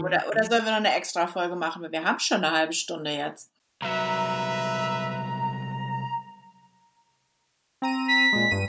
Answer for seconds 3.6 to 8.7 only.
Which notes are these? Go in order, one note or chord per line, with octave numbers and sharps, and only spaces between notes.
C2 F#3 B4 E5 A#5
C4 A#5 D#7
B6
A#2 G#3
G2 D#7